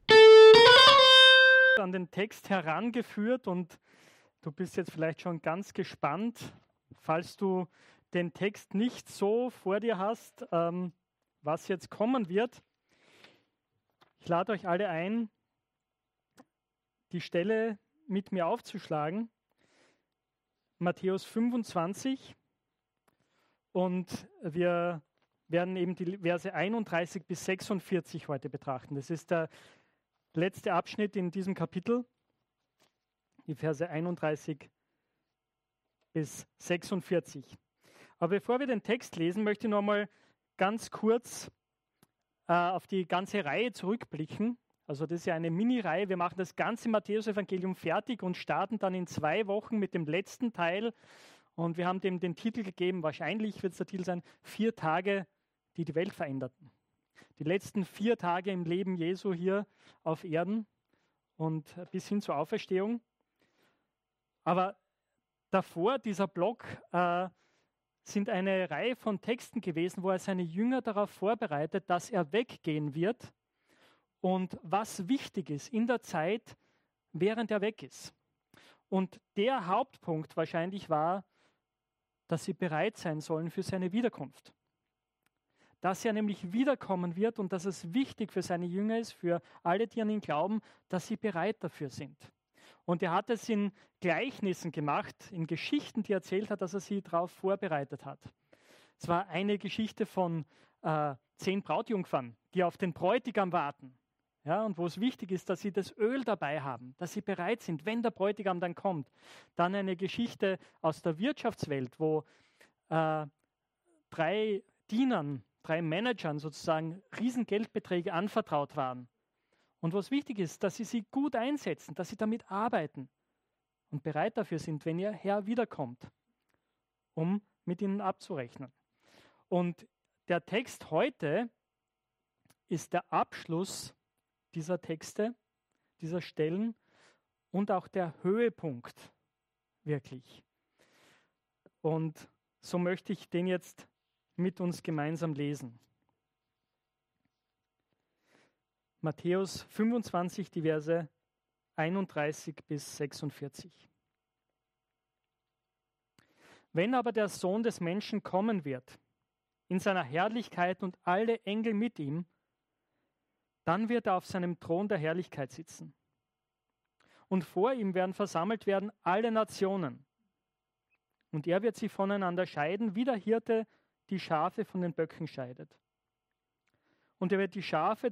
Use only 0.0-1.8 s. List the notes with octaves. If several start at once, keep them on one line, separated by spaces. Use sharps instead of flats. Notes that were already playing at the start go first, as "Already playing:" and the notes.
A4
A#4
B4
C5
C#5
C5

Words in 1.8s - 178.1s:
an den Text herangeführt und du bist jetzt vielleicht schon ganz gespannt, falls du den Text nicht so vor dir hast, ähm, was jetzt kommen wird. Ich lade euch alle ein, die Stelle mit mir aufzuschlagen. Matthäus 25 und wir werden eben die Verse 31 bis 46 heute betrachten. Das ist der letzte Abschnitt in diesem Kapitel, die Verse 31 bis 46. Aber bevor wir den Text lesen, möchte ich noch mal ganz kurz äh, auf die ganze Reihe zurückblicken. Also das ist ja eine Mini-Reihe. Wir machen das ganze Matthäus-Evangelium fertig und starten dann in zwei Wochen mit dem letzten Teil. Und wir haben dem den Titel gegeben, wahrscheinlich wird es der Titel sein, vier Tage die die Welt veränderten. Die letzten vier Tage im Leben Jesu hier auf Erden und bis hin zur Auferstehung. Aber davor, dieser Block, äh, sind eine Reihe von Texten gewesen, wo er seine Jünger darauf vorbereitet, dass er weggehen wird und was wichtig ist in der Zeit, während er weg ist. Und der Hauptpunkt wahrscheinlich war, dass sie bereit sein sollen für seine Wiederkunft dass er nämlich wiederkommen wird und dass es wichtig für seine Jünger ist, für alle, die an ihn glauben, dass sie bereit dafür sind. Und er hat es in Gleichnissen gemacht, in Geschichten, die er erzählt hat, dass er sie darauf vorbereitet hat. Es war eine Geschichte von äh, zehn Brautjungfern, die auf den Bräutigam warten. Ja, und wo es wichtig ist, dass sie das Öl dabei haben, dass sie bereit sind, wenn der Bräutigam dann kommt. Dann eine Geschichte aus der Wirtschaftswelt, wo äh, drei Dienern drei Managern sozusagen Riesengeldbeträge anvertraut waren. Und was wichtig ist, dass sie sie gut einsetzen, dass sie damit arbeiten und bereit dafür sind, wenn ihr Herr wiederkommt, um mit ihnen abzurechnen. Und der Text heute ist der Abschluss dieser Texte, dieser Stellen und auch der Höhepunkt wirklich. Und so möchte ich den jetzt mit uns gemeinsam lesen. Matthäus 25, die Verse 31 bis 46. Wenn aber der Sohn des Menschen kommen wird, in seiner Herrlichkeit und alle Engel mit ihm, dann wird er auf seinem Thron der Herrlichkeit sitzen. Und vor ihm werden versammelt werden alle Nationen. Und er wird sie voneinander scheiden, wie der Hirte die Schafe von den Böcken scheidet. Und er wird die Schafe